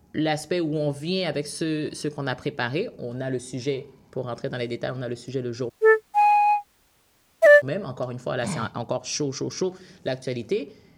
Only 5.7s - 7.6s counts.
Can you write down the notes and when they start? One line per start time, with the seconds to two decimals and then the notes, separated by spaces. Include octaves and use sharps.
5.82 A4
6.15 G#5
7.42 E5
7.46 D5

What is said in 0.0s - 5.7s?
l'aspect où on vient avec ce, ce qu'on a préparé. On a le sujet, pour rentrer dans les détails, on a le sujet le jour